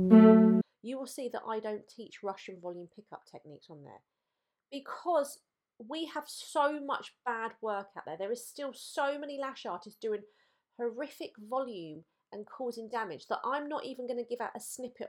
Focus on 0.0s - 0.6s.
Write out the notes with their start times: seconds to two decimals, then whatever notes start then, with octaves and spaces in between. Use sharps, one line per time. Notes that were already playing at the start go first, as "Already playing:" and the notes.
Already playing: F#3
0.11 A3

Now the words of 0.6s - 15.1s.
you will see that I don't teach Russian volume pickup techniques on there because we have so much bad work out there. There is still so many lash artists doing horrific volume and causing damage that I'm not even going to give out a snippet